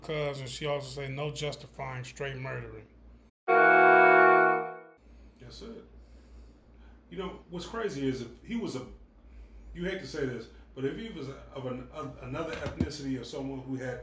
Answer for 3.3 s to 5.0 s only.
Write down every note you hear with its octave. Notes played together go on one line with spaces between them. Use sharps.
E3 A#3 F#4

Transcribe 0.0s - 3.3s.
cuz, and she also said no justifying straight murdering.